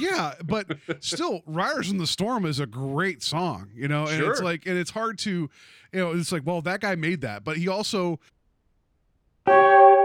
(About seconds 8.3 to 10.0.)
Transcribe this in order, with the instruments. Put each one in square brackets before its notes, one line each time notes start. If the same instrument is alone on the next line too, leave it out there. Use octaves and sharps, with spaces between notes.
[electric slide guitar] G4 [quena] C#5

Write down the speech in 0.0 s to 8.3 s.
yeah, but still, Riders in the Storm is a great song, you know, and it's like, and it's hard to, you know, it's like, well, that guy made that, but he also,